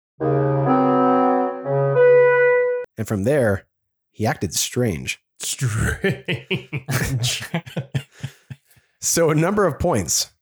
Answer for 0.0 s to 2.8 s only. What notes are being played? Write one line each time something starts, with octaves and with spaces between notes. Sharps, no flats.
D#2 C#3
F#3 B3 C4
C#3
B4